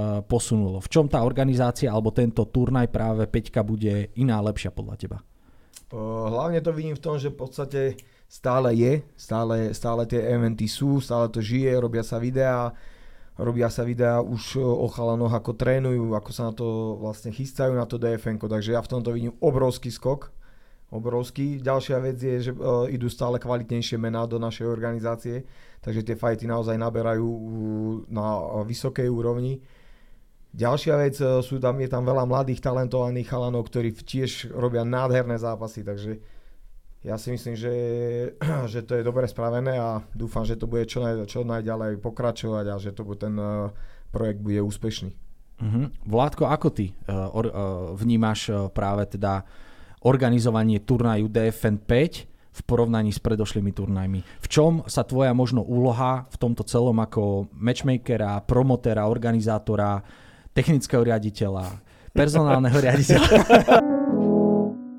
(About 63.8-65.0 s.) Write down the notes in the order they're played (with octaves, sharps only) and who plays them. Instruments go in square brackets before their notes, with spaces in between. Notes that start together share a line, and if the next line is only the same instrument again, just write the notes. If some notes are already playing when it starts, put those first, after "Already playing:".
Already playing: [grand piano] C4 D4
C#4
[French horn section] A2 E3 G#3 [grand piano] B3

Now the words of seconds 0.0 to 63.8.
posunulo? V čom tá organizácia alebo tento turnaj práve 5 bude iná, lepšia podľa teba? Hlavne to vidím v tom, že v podstate stále je, stále, stále tie eventy sú, stále to žije, robia sa videá, robia sa videá už o chalanoch, ako trénujú, ako sa na to vlastne chystajú na to DFN, takže ja v tomto vidím obrovský skok, obrovský. Ďalšia vec je, že uh, idú stále kvalitnejšie mená do našej organizácie, takže tie fighty naozaj naberajú na vysokej úrovni. Ďalšia vec, uh, sú tam, je tam veľa mladých talentovaných chalanov, ktorí tiež robia nádherné zápasy, takže ja si myslím, že, že to je dobre spravené a dúfam, že to bude čo, naj, čo najďalej pokračovať a že to bude, ten uh, projekt bude úspešný. Uh-huh. Vládko, ako ty uh, or, uh, vnímaš uh, práve teda organizovanie turnaju DFN 5 v porovnaní s predošlými turnajmi? V čom sa tvoja možno úloha v tomto celom ako matchmakera, promotéra, organizátora, technického riaditeľa, personálneho riaditeľa.